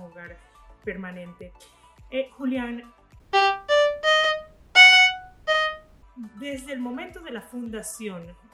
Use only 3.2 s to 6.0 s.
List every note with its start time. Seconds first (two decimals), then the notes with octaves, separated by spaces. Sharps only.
3.33 G4
3.69 D5
4.04 D#5
4.76 F#5
5.48 D#5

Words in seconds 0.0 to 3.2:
hogar permanente. Eh, Julián,